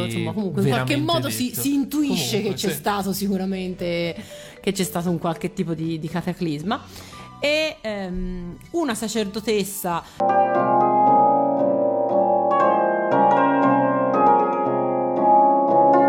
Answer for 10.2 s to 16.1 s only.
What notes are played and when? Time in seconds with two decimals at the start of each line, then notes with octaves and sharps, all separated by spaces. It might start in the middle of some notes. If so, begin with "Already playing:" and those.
Already playing: A#2 G3 C4 E4 A#4
10.29 G4
10.54 C3 F3 G#3 F4
10.80 G#4
11.06 C#3 G3 A#3 E4
11.57 A#2 G3 C4
12.09 A#2 G3 C#4
12.51 C#5
12.60 F3 G#3 E4 C5
13.11 C#3 G3 C#4 A#4
13.31 A#4
13.37 C5
13.62 C3 G3 A#3 C#4 C5
14.13 F3 A#3 C#4 G#4
14.26 A#4
14.39 G#4
14.53 A#4
14.65 C3 F3 G#3
15.16 F3 G#3 C#4 E4
15.68 C#3 E3 G#3 E4
15.93 F4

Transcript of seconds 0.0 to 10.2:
insomma, comunque in qualche modo si, si intuisce Comunque, che c'è sì. stato sicuramente che c'è stato un qualche tipo di, di cataclisma. E ehm, una sacerdotessa